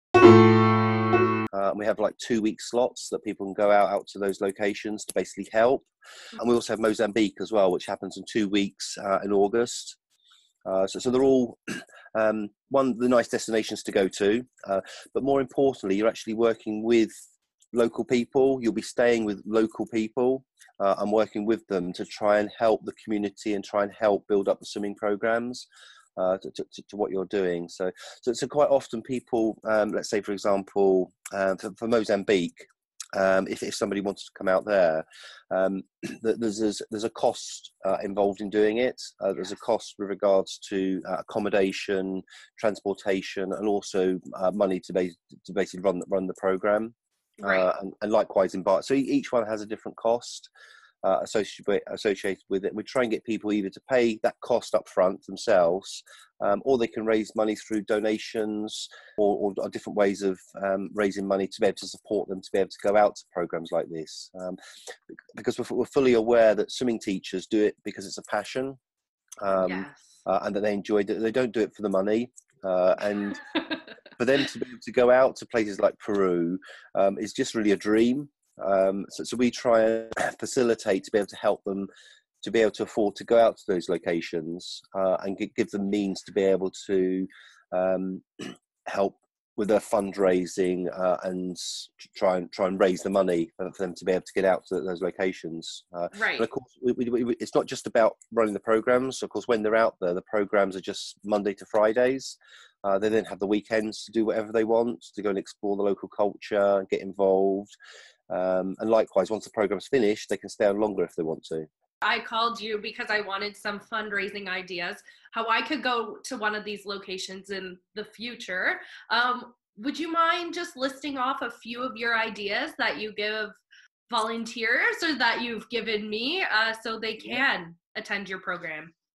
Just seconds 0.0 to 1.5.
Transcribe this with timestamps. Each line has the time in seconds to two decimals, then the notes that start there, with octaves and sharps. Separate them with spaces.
0.14 F#4
0.22 A2 A3 F4
1.13 F#4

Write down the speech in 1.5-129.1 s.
Uh, and we have like two week slots that people can go out out to those locations to basically help. And we also have Mozambique as well, which happens in two weeks uh, in August. Uh, so, so they're all um, one the nice destinations to go to, uh, but more importantly, you're actually working with local people. You'll be staying with local people uh, and working with them to try and help the community and try and help build up the swimming programs. Uh, to, to, to, what you're doing. So, so, so quite often people, um, let's say, for example, uh, for, for, Mozambique, um, if, if somebody wanted to come out there, um, there's, there's, there's a cost uh, involved in doing it. Uh, there's a cost with regards to uh, accommodation, transportation, and also uh, money to, to basically run, run the program. Right. Uh, and, and, likewise in Bart. So each one has a different cost uh, associated, associated with it. We try and get people either to pay that cost up front themselves, um, or they can raise money through donations or, or different ways of um, raising money to be able to support them to be able to go out to programs like this. Um, because we're, we're, fully aware that swimming teachers do it because it's a passion. Um, yes. Uh, and that they enjoy it. They don't do it for the money. Uh, and for them to be able to go out to places like Peru um, is just really a dream. Um, so, so we try and facilitate to be able to help them to be able to afford to go out to those locations uh, and give them means to be able to um, help with their fundraising uh, and try and try and raise the money for them to be able to get out to those locations. Uh, right. But of course, we, we, we, it's not just about running the programs. Of course, when they're out there, the programs are just Monday to Fridays. Uh, they then have the weekends to do whatever they want to go and explore the local culture and get involved. Um, and likewise, once the program's finished, they can stay on longer if they want to. I called you because I wanted some fundraising ideas, how I could go to one of these locations in the future. Um, would you mind just listing off a few of your ideas that you give volunteers or that you've given me uh, so they can attend your program?